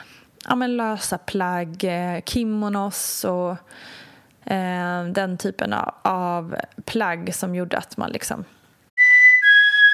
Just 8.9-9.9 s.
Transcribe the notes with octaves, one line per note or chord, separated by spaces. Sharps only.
B6
G#6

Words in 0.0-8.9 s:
ja, men lösa plagg, eh, kimonos och Eh, den typen av plagg som gjorde att man liksom